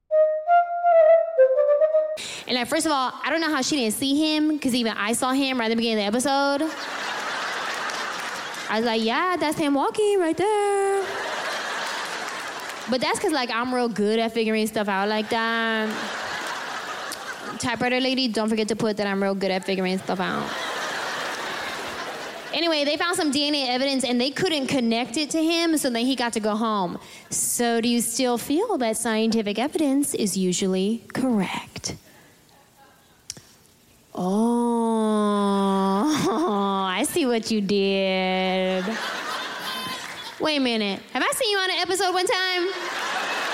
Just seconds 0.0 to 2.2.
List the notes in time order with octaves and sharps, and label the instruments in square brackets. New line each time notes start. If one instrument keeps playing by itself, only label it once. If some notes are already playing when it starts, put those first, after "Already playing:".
[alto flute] D#5
F5
F5
E5
D#5
E5
C5
D5
D5
D#5
D#5